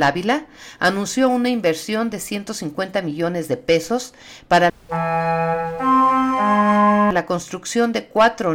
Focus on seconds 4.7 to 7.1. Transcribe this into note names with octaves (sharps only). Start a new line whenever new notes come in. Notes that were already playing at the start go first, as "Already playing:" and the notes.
E3 A5
G#5
C4 C6
C4
G#3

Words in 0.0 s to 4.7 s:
Ávila anunció una inversión de 150 millones de pesos para